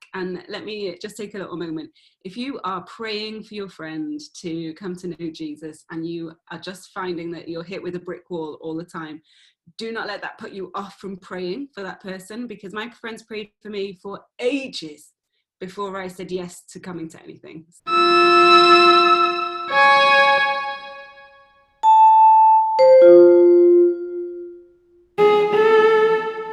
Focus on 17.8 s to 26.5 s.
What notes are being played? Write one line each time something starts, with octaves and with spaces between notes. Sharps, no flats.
F4 E6
C#5 G#5
A5
C5
F4
G#4
A4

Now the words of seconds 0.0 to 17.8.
And let me just take a little moment. If you are praying for your friend to come to know Jesus and you are just finding that you're hit with a brick wall all the time, do not let that put you off from praying for that person because my friends prayed for me for ages before I said yes to coming to anything.